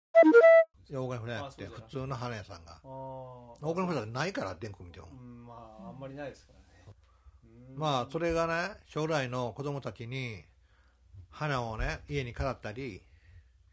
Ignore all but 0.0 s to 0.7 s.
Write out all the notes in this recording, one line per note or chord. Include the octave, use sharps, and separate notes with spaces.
E5
D#4
A#4
E5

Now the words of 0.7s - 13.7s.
ですかいやオーガニックフラワーじゃなくて、普通の花屋さんが。あー。オーガニックフラワーないから、電空見ても。う。んまああんまりないですからね。うん。まあ、それがね、将来の子供たちに、花をね、家に飾ったり、